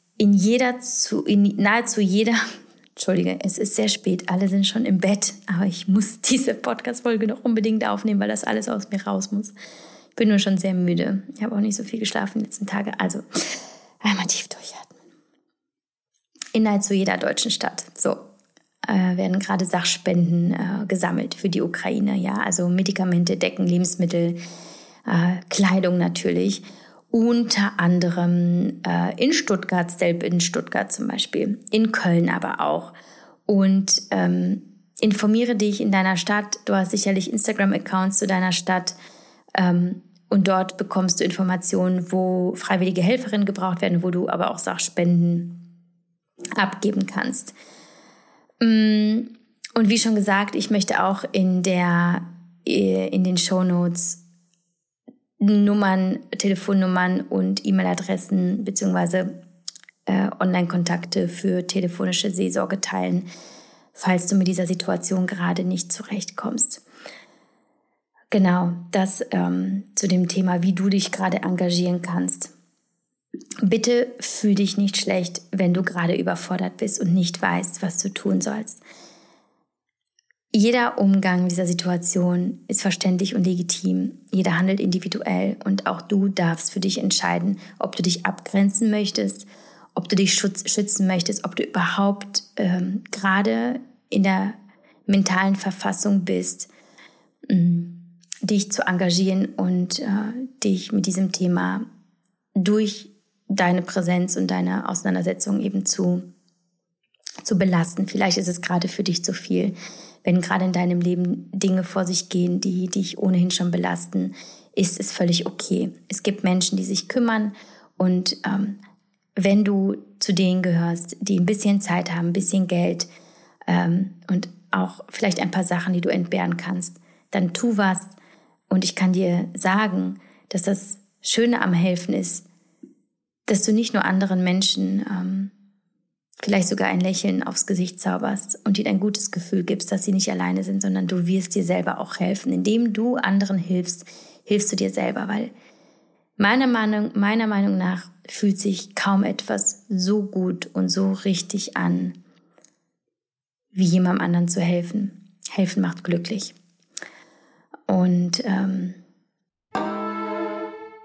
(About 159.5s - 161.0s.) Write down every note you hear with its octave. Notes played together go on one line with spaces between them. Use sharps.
G#3 D#4 E4 G4 A4